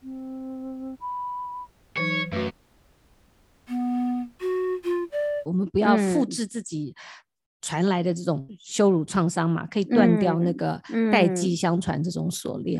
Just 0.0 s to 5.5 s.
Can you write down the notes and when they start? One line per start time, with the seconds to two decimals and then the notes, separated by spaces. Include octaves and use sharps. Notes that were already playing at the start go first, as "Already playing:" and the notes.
0.03 C4
1.01 B5
1.97 E3 F#3 D#4 C#5
2.32 F#2 A3 F#4 B4
3.68 B3
4.41 F#4
4.84 F4
5.12 D5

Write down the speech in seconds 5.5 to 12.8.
我们不要复制自己。传来的这种羞辱创伤嘛，可以断掉那个代际相传这种锁链。